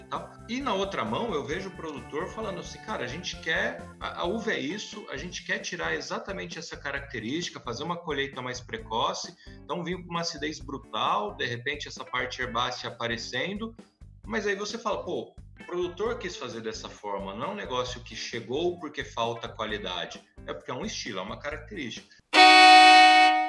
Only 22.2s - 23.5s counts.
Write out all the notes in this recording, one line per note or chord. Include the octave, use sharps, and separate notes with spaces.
D#4 F#4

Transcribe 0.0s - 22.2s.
tal. E na outra mão, eu vejo o produtor falando assim, cara, a gente quer, a, a uva é isso, a gente quer tirar exatamente essa característica, fazer uma colheita mais precoce, então vinho com uma acidez brutal, de repente essa parte herbácea aparecendo, mas aí você fala, pô, o produtor quis fazer dessa forma, não é um negócio que chegou porque falta qualidade, é porque é um estilo, é uma característica.